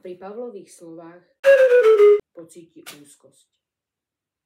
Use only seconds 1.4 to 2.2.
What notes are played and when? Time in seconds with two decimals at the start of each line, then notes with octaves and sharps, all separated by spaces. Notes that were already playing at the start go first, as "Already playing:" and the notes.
1.45 C#5
1.57 C5
1.69 B4
1.83 A4
1.97 G#4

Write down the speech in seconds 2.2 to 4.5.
pocíti úzkosť.